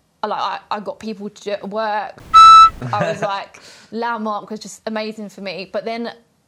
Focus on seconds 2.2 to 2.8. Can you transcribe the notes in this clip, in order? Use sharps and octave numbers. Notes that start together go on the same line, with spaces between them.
E6